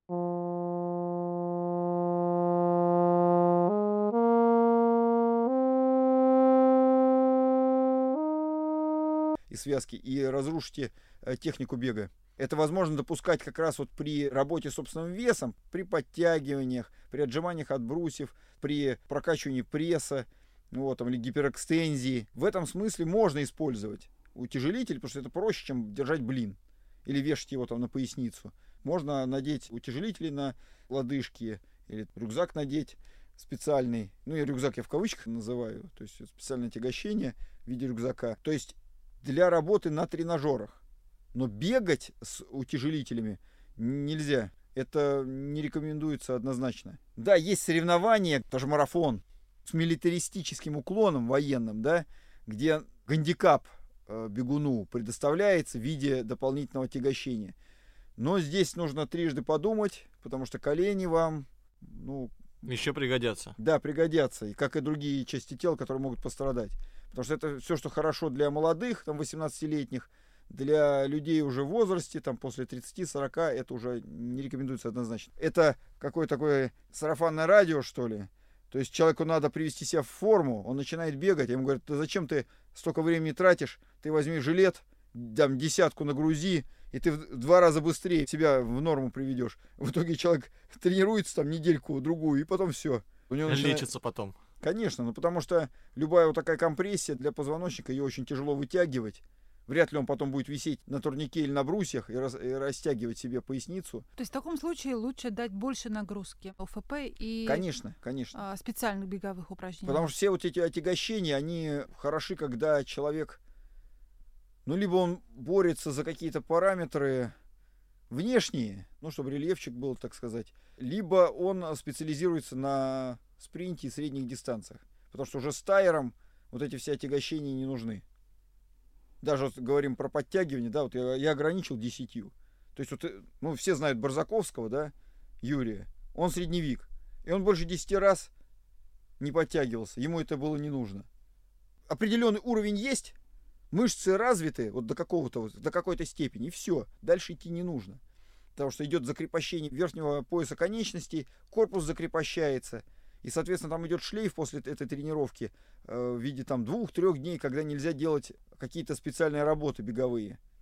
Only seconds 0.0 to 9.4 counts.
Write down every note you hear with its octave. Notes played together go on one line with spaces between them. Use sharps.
F3
G#3
A#3
C4
D#4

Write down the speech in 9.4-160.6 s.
и связки и разрушите э, технику бега. Это возможно допускать как раз вот при работе с собственным весом, при подтягиваниях, при отжиманиях от брусьев, при прокачивании пресса, ну вот, там, или гиперэкстензии. В этом смысле можно использовать утяжелитель, потому что это проще, чем держать блин или вешать его там на поясницу. Можно надеть утяжелители на лодыжки или рюкзак надеть специальный, ну и рюкзак я в кавычках называю, то есть специальное тягощение в виде рюкзака. То есть для работы на тренажерах. Но бегать с утяжелителями нельзя. Это не рекомендуется однозначно. Да, есть соревнования, тоже марафон с милитаристическим уклоном военным, да, где гандикап бегуну предоставляется в виде дополнительного тягощения. Но здесь нужно трижды подумать, потому что колени вам, ну, еще пригодятся. Да, пригодятся. И как и другие части тела, которые могут пострадать. Потому что это все, что хорошо для молодых, там, 18-летних, для людей уже в возрасте, там, после 30-40, это уже не рекомендуется однозначно. Это какое-то такое сарафанное радио, что ли. То есть человеку надо привести себя в форму, он начинает бегать, ему говорят, да зачем ты столько времени тратишь, ты возьми жилет, там, десятку нагрузи, и ты в два раза быстрее себя в норму приведешь. В итоге человек тренируется там недельку, другую, и потом все. У него начинает... Лечится потом. Конечно, ну потому что любая вот такая компрессия для позвоночника, ее очень тяжело вытягивать. Вряд ли он потом будет висеть на турнике или на брусьях и, рас, и растягивать себе поясницу. То есть в таком случае лучше дать больше нагрузки ОФП и Конечно, конечно. а, специальных беговых упражнений. Потому что все вот эти отягощения, они хороши, когда человек, ну, либо он борется за какие-то параметры внешние, ну, чтобы рельефчик был, так сказать, либо он специализируется на спринте и средних дистанциях. Потому что уже с тайером вот эти все отягощения не нужны. Даже вот говорим про подтягивание, да, вот я, я ограничил 10. То есть вот, э, ну, все знают Барзаковского, да, Юрия. Он средневик. И он больше 10 раз не подтягивался. Ему это было не нужно. Определенный уровень есть, мышцы развиты вот до какого-то, до какой-то степени, и все. Дальше идти не нужно. Потому что идет закрепощение верхнего пояса конечностей, корпус закрепощается. И, соответственно, там идет шлейф после этой тренировки э, в виде там двух-трех дней, когда нельзя делать какие-то специальные работы беговые.